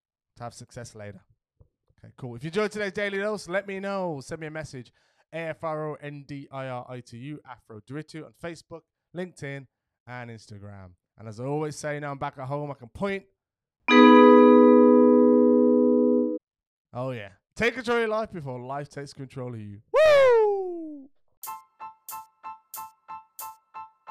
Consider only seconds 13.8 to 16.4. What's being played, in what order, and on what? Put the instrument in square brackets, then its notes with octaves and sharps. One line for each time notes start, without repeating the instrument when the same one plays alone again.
[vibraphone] B3 D#4 G#4 B4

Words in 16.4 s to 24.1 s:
Oh, yeah. Take control of your life before life takes control of you. Woo!